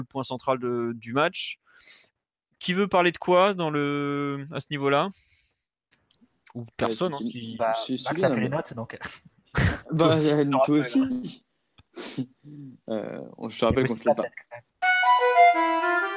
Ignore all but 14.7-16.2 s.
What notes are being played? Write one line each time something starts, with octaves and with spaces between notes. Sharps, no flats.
F#5
B5
B4
F5
E4
F4
G4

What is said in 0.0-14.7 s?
le point central du match. Qui veut parler de quoi dans le, à ce niveau-là? Ou personne hein, bah, ça fait les notes, donc. bah, toi aussi. Euh, je te rappelle qu'on se.